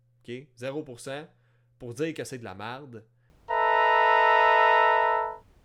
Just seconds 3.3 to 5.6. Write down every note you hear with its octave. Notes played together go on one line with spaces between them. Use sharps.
A4 B4 D#5 E5 A#5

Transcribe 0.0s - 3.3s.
OK? 0% pour dire que c'est de la merde,